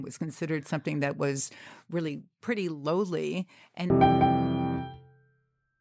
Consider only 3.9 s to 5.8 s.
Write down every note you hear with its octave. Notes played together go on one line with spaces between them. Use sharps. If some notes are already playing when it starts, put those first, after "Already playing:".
Already playing: F2 C3 E3 G3
G5
G5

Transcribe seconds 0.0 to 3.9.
was considered something that was really pretty lowly. And